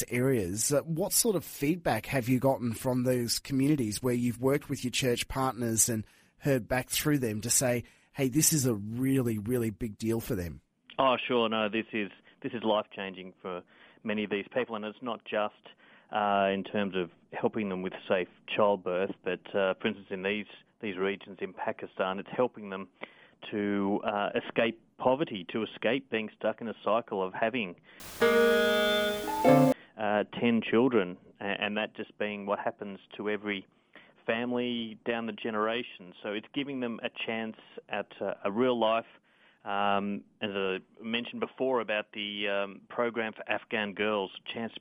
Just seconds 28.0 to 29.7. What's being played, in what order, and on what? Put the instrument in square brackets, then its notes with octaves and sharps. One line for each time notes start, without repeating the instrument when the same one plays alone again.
[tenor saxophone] G#3 [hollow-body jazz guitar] A#3 [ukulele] A#4
[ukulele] D#4 A5
[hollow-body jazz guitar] D3 A4 [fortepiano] C4 [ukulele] C#5 D5 F5